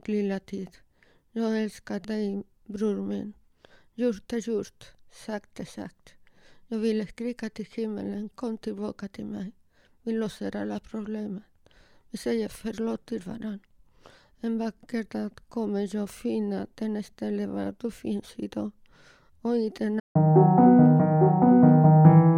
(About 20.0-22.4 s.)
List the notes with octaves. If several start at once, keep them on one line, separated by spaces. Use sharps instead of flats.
D#3
F#3
B3
D#3
D#3
F#3
B3
D#3
D#3
E3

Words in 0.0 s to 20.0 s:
lilla tid. Jag älskar dig, bror min. Gjort är gjort, sagt är sagt. Jag ville skrika till himmelen, kom tillbaka till mig. Vi löser alla problemen. Vi säger förlåt till varandra. En vacker dag kommer jag finna den ställe var du finns idag. Och i den